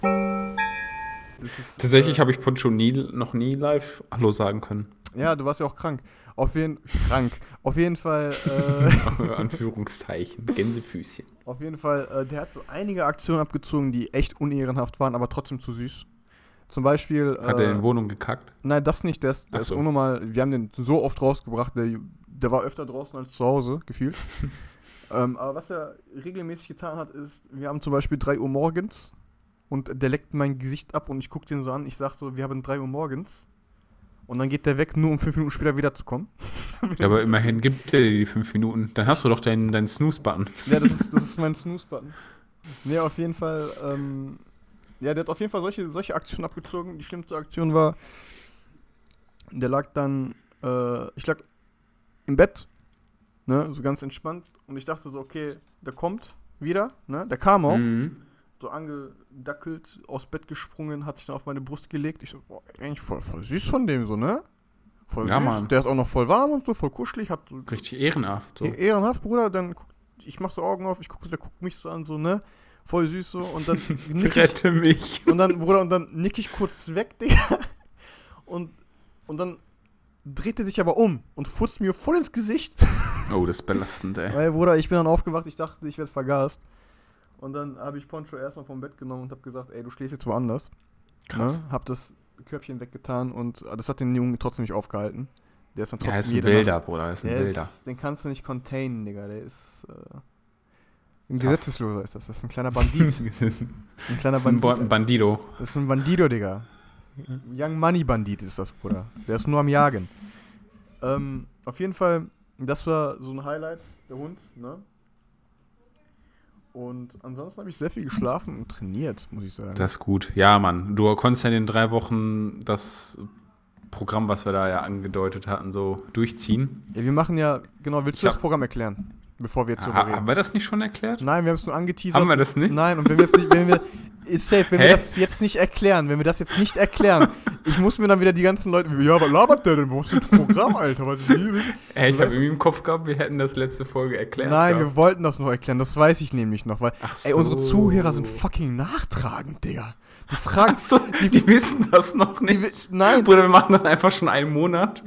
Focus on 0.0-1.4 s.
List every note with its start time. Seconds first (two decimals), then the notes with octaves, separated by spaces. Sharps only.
0.03 G3 A#4 C#5 E6 D7
0.57 A5 G#6 A#6 D7 D#7